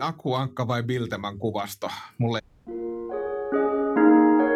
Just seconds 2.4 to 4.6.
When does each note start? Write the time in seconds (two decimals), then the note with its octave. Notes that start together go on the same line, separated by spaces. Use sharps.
2.67 A#3 F4 A#4
3.09 G#4 C#5 F#5
3.52 C#4 G#4 D#5
3.96 A#3 D#4 G#4
4.39 A#4 C#5 F#5